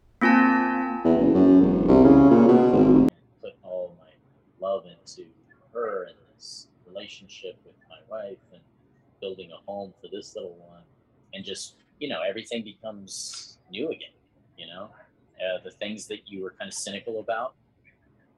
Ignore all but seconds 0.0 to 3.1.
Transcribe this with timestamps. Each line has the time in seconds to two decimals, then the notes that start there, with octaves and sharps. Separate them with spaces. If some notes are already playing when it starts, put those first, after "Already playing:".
0.21 A#3 C4 F4 G#5 A5
1.05 E2
1.18 F#1
1.34 F#2
1.61 E1
1.88 C2
2.04 C#3
2.31 A#2
2.48 B2
2.73 G#1
2.93 F1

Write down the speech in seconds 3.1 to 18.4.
put all my love into her and this relationship with my wife and building a home for this little one. And just you know everything becomes new again you know? Uh, the things that you were kind of cynical about